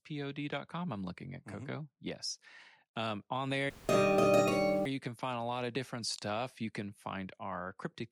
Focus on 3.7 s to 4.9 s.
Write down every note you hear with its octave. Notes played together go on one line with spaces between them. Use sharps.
G2 D#3 G3 D#5
D#5
D#5
C#5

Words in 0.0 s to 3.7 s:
P O D.com. I'm looking at Mhm. Coco. Yes. Um, on there,